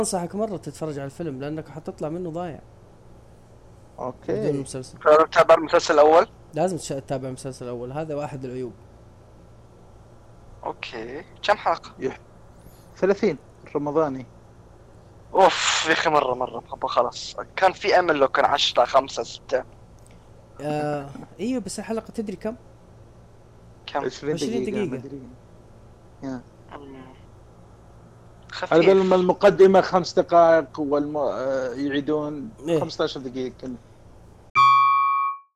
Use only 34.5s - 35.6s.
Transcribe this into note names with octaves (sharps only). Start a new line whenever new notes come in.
C#6 D#6 D7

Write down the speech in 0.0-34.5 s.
أنصحك مرة تتفرج على الفيلم لأنك حتطلع منه ضايع. okay. بدون المسلسل تتابع المسلسل الأول؟ لازم تتابع المسلسل الأول. هذا واحد العيوب. okay. كم حلقة؟ 30 رمضاني. أوف يا أخي مرة مرة خلاص. كان في أمل لو كان 10 5 6 آه إيوه بس الحلقة تدري كم؟ كم؟ 20 دقيقة, دقيقة. يا. خفيف. على بال المقدمة خمس دقائق والم... آه، يعيدون إيه؟ 15 دقيقة